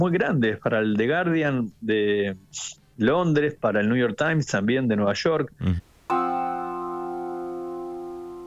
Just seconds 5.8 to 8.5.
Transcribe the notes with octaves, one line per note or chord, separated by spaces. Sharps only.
F3 C4 F#5 E6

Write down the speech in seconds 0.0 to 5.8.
muy grandes, para el The Guardian de Londres, para el New York Times también de Nueva York,